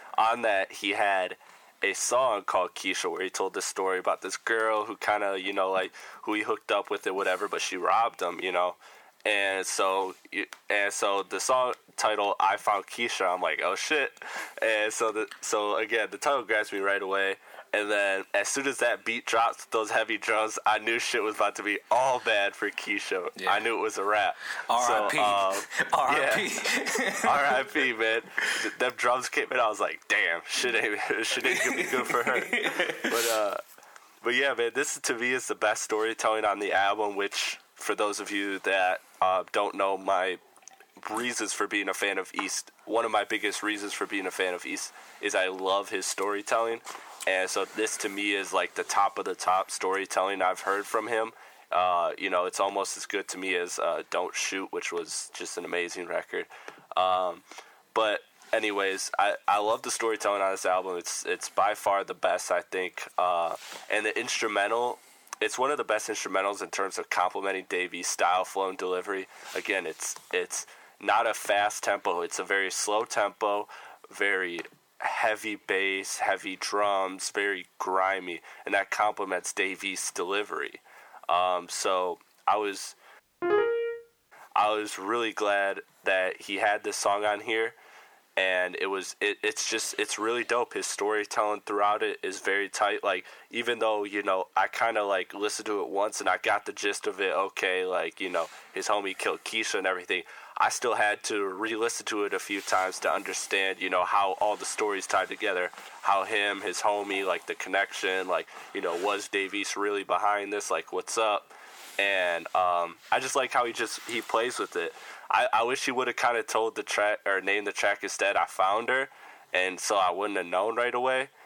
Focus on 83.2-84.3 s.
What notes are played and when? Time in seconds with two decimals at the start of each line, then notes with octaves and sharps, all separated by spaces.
83.42 F4
83.50 G#4
83.58 A#4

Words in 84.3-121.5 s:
I was really glad that he had this song on here, and it was it, it's just it's really dope. His storytelling throughout it is very tight. Like even though you know i kind of like listened to it once and i got the gist of it okay like you know his homie killed keisha and everything i still had to re-listen to it a few times to understand you know how all the stories tied together how him his homie like the connection like you know was Dave East really behind this? Like what's up? And um, i just like how he just he plays with it I, I wish he would have kind of told the track or named the track instead. I found her, and so I wouldn't have known right away